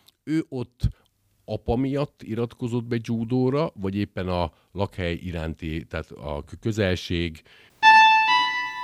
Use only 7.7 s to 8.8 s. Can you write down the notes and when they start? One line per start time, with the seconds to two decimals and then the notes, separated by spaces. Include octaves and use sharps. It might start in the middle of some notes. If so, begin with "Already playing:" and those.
7.83 A5
8.28 B5